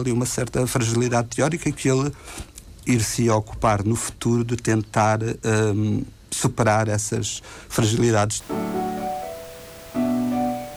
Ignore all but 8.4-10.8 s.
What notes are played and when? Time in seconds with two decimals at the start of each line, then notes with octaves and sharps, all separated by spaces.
8.49 A2 F#3 D4 E4 A4
8.74 F#4
8.97 D5 F#5
9.21 B4 E5
9.94 B2 B3 D4 B4 E5
10.31 D5 F#5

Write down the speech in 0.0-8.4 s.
ali uma certa fragilidade teórica e que ele ir-se ocupar no futuro de tentar um, superar essas fragilidades